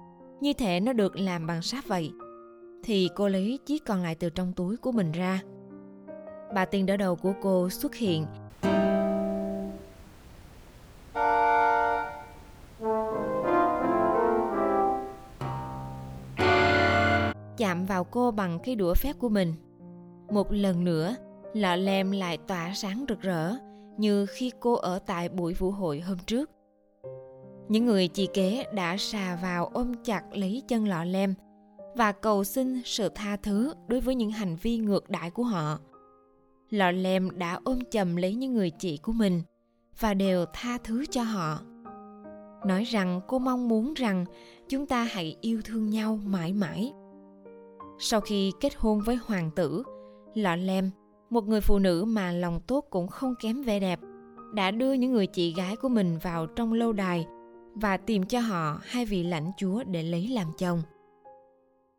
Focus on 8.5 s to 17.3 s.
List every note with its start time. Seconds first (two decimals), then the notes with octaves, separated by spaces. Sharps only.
8.63 G3 D#4 E4
11.15 D4 A#4 F5 F#5
12.81 A3
13.10 C3 D#3 G#3 C5
13.42 B2 B3 D4 D#4 F4
13.80 A2 F3 A3 C4 E4 F4
14.12 A3 A#3 C4 F4 A#4
14.49 G#3 C4 C#4 E4 G4
15.41 C2
16.39 F#2 A2 D4 F#4 F5 F#6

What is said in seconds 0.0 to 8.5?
như thể nó được làm bằng sáp vậy, thì cô lấy chiếc còn lại từ trong túi của mình ra. Bà tiên đỡ đầu của cô xuất hiện,